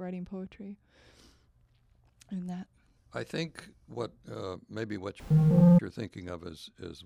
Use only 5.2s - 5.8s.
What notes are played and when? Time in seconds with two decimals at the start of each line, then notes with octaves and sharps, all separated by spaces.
5.30 D#3
5.50 F3